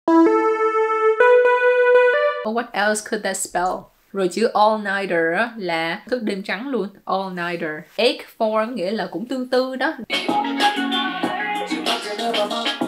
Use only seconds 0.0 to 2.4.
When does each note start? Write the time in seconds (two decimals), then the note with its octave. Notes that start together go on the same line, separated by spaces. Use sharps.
0.08 E4
0.26 A4
1.20 B4
1.45 B4
1.95 B4
2.14 D5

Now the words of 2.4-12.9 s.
What else could that spell? Rồi chữ all nighter là thức đêm trắng luôn. All nighter. Egg form nghĩa là cũng tương tư đó.